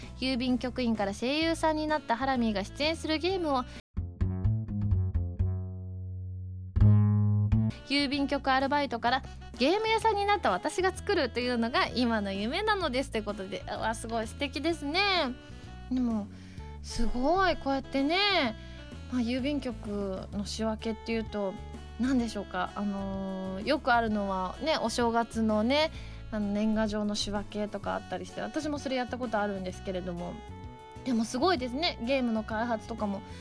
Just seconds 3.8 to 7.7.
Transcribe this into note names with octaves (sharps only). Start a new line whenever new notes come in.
F2
F#2
A2
G#2
F2
F#2
F2
F#2
G2
G#2
A2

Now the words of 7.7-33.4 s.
郵便局アルバイトからゲーム屋さんになった私が作るというのが今の夢なのですということでわすごい素敵ですね。でもすごいこうやってね、まあ、郵便局の仕分けっていうと何でしょうか。あのー、よくあるのはねお正月のねあの年賀状の仕分けとかあったりして私もそれやったことあるんですけれども。でもすごいですね。ゲームの開発とかも